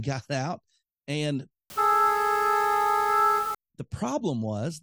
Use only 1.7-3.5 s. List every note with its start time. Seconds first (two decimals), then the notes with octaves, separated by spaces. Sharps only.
1.77 G#4 A4